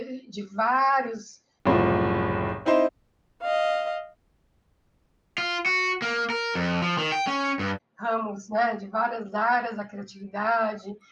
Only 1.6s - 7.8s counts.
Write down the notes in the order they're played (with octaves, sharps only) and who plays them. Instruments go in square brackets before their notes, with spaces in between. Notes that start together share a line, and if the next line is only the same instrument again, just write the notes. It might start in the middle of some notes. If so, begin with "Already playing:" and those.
[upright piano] F#1 C2 A2 F3
C4 D#4 E4 C5
[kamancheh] D#5 F5
[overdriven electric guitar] F4
F#4
A#3
A#4
F2
F3
D#3
G5
C#4
G2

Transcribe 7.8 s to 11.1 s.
ramos, né, de várias áreas da criatividade,